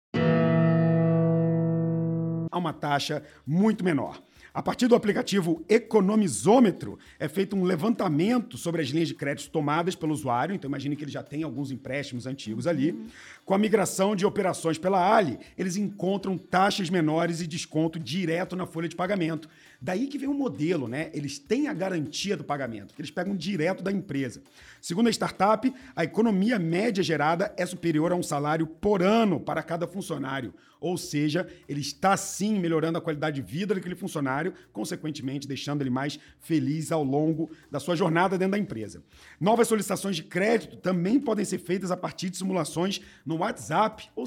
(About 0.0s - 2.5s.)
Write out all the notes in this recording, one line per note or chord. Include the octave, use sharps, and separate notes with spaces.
A#2 E3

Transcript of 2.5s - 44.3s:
a uma taxa muito menor. A partir do aplicativo Economizômetro, é feito um levantamento sobre as linhas de crédito tomadas pelo usuário, então imagine que ele já tem alguns empréstimos antigos ali. Uhum. Com a migração de operações pela Ali, eles encontram taxas menores e desconto direto na folha de pagamento. Daí que vem o modelo, né? Eles têm a garantia do pagamento, que eles pegam direto da empresa. Segundo a startup, a economia média gerada é superior a um salário por ano para cada funcionário. Ou seja, ele está sim melhorando a qualidade de vida daquele funcionário, consequentemente deixando ele mais feliz ao longo da sua jornada dentro da empresa. Novas solicitações de crédito também podem ser feitas a partir de simulações no WhatsApp, ou